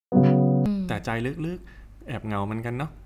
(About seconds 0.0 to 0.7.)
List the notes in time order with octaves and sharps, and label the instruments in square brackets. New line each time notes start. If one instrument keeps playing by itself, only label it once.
[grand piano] C#3 F#3 B3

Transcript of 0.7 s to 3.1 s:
แต่ใจลึกๆ แอบเงาเหมือนกันเนาะ